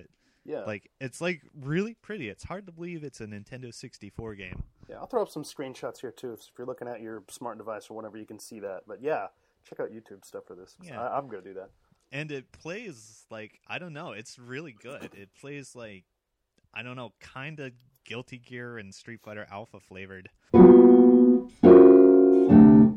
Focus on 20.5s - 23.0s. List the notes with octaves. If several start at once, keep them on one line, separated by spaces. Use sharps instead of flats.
G3 A#3 B3 F4 F#4 B4
C#4 F4 F#4 A#4 C5 E5
D2 C3 A3 D4 A5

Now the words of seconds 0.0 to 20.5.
it. Yeah. Like it's like really pretty. It's hard to believe it's a Nintendo 64 game. Yeah, I'll throw up some screenshots here too. If you're looking at your smart device or whatever, you can see that. But yeah, check out YouTube stuff for this. Yeah. I, I'm gonna do that. And it plays like I don't know, it's really good. It plays like I don't know, kind of Guilty Gear and Street Fighter Alpha flavored.